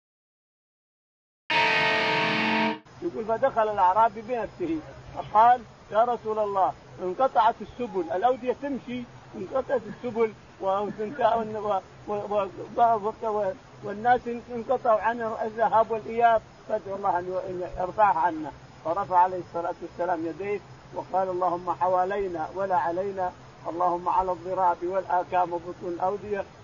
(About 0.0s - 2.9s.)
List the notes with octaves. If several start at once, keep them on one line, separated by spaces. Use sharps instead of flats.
A3 D#4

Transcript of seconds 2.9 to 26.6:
يقول فدخل الأعرابي بنفسه فقال يا رسول الله انقطعت السبل الأودية تمشي انقطعت السبل والناس انقطعوا عن الذهاب والإياب فادعوا الله أن يرفعها عنا فرفع عليه الصلاة والسلام يديه وقال اللهم حوالينا ولا علينا اللهم على الضراب والآكام وبطون الأودية